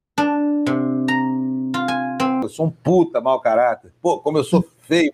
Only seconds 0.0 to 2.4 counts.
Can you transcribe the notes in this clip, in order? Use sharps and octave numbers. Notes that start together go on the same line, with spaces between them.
D4
C3
A#5
F4
G#5
C4